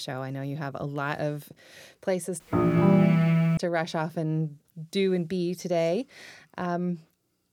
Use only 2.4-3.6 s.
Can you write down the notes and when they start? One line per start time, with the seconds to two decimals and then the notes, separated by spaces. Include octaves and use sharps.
2.52 A#1 E3
2.76 A#2
2.81 G3